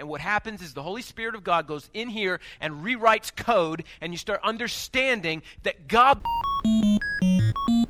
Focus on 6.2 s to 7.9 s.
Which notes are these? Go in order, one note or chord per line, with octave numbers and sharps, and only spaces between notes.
A#5
C#6
A3
G#3
G#6
F#3
A2
C#6
A#3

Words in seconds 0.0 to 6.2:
And what happens is the Holy Spirit of God goes in here and rewrites code, and you start understanding that God